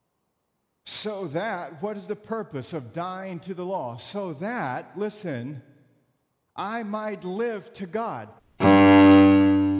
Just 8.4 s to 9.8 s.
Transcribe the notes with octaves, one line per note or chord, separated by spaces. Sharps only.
G2